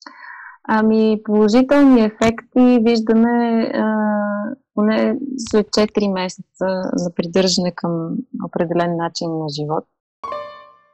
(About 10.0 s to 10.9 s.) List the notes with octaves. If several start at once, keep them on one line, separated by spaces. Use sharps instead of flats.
D5 C6 C#6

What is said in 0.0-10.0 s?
Ами, положителни ефекти виждаме а, поне след 4 месеца на придържане към определен начин на живот